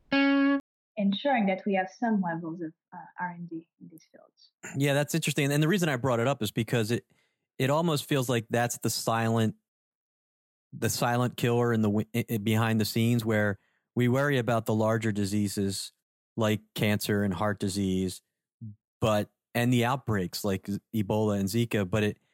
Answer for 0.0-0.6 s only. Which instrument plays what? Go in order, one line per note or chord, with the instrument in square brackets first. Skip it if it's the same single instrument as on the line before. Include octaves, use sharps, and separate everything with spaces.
[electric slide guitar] C#4